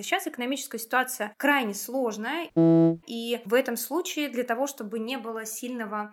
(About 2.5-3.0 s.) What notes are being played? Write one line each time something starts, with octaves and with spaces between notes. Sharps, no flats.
E3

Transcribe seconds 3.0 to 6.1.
и в этом случае для того, чтобы не было сильного